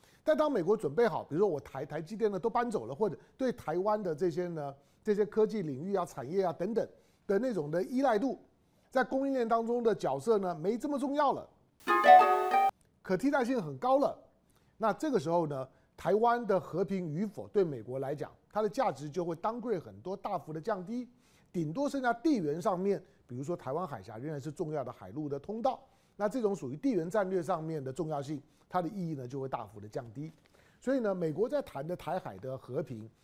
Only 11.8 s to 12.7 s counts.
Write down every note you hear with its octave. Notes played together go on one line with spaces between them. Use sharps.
E4 F4 G#4 G#5
D5 E5 F#5
F#4 G#4 A5
D#5 G5